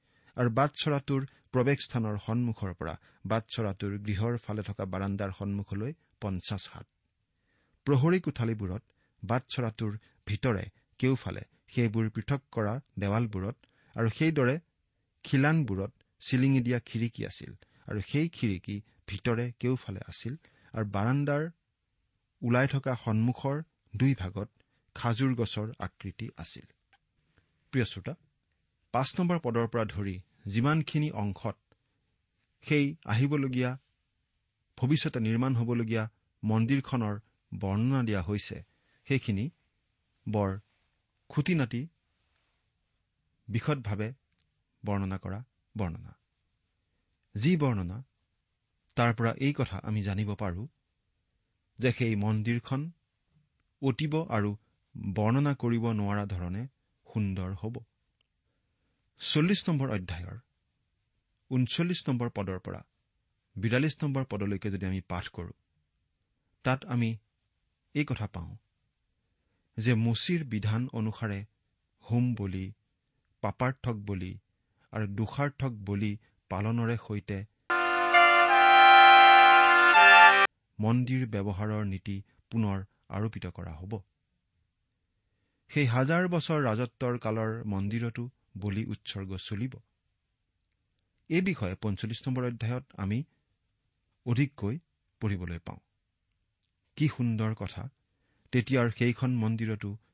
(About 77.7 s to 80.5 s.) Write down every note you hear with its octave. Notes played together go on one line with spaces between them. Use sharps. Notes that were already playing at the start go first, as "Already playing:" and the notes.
Already playing: B3 D4 F4
D5 F5
E5 G5
G3 C4 G4 F5 A5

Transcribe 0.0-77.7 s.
আৰু বাট চৰাটোৰ প্ৰৱেশস্থানৰ সন্মুখৰ পৰা বাট চৰাটোৰ গৃহৰ ফালে থকা বাৰাণ্ডাৰ সন্মুখলৈ পঞ্চাছ হাত। প্ৰহৰী কোঠালীবোৰত বাট চৰাটোৰ ভিতৰে কেওফালে সেইবোৰ পৃথক কৰা দেৱালবোৰত আৰু সেইদৰে খিলানবোৰত চিলিঙি দিয়া খিৰিকী আছিল। আৰু সেই খিৰিকী ভিতৰে কেওফালে আছিল আৰু বাৰাণ্ডাৰ ওলাই থকা সন্মুখৰ দুই ভাগত খাজুৰ গছৰ আকৃতি আছিল। প্ৰিয় শ্ৰোতা পাঁচ নম্বৰ পদৰ পৰা ধৰি যিমানখিনি অংশত সেই আহিবলগীয়া ভৱিষ্যতে নিৰ্মাণ হ'বলগীয়া মন্দিৰখনৰ বৰ্ণনা দিয়া হৈছে সেইখিনি বৰ খুটি নাটি বিশদভাৱে বৰ্ণনা কৰা বৰ্ণনা। যি বৰ্ণনা তাৰ পৰা এই কথা আমি জানিব পাৰো যে সেই মন্দিৰখন অতিব আৰু বৰ্ণনা কৰিব নোৱাৰা ধৰণে সুন্দৰ হ'ব। চল্লিছ নম্বৰ অধ্যায়ৰ ঊনচল্লিছ নম্বৰ পদৰ পৰা বিৰাল্লিছ নম্বৰ পদলৈকে যদি আমি পাঠ কৰোঁ তাত আমি এই কথা পাওঁ যে মুচিৰ বিধান অনুসাৰে হোম বলি পাপাৰ্থক বলি আৰু দোষাৰ্থক বলি পালনৰে সৈতে